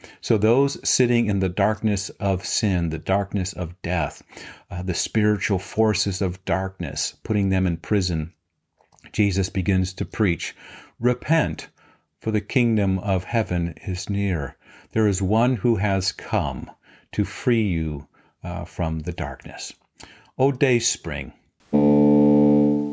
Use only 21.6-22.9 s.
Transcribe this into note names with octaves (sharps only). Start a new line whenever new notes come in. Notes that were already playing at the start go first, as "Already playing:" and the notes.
D2